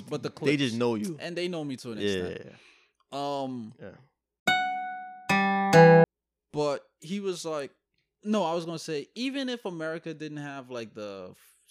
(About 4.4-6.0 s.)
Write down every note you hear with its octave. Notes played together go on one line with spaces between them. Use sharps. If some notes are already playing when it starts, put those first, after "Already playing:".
F#5
G3
E3